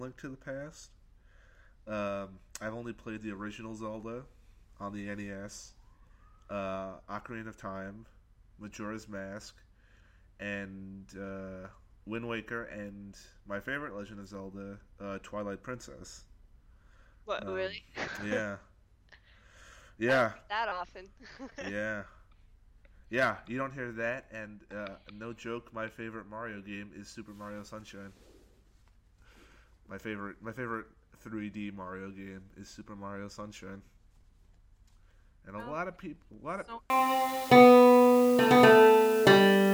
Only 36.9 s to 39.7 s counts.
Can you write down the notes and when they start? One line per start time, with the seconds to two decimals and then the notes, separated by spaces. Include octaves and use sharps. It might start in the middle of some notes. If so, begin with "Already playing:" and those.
Already playing: C4
37.51 B3
38.39 A3
38.51 B3
38.63 A3
39.27 G3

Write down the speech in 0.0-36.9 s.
Link to the Past. Um, I've only played the original Zelda on the NES, uh, Ocarina of Time, Majora's Mask, and uh, Wind Waker, and my favorite Legend of Zelda, uh, Twilight Princess. What Um, really? Yeah. Yeah. that often? yeah. Yeah, you don't hear that, and uh, no joke. My favorite Mario game is Super Mario Sunshine. My favorite, my favorite 3D Mario game is Super Mario Sunshine. And a Oh. lot of people, a lot of So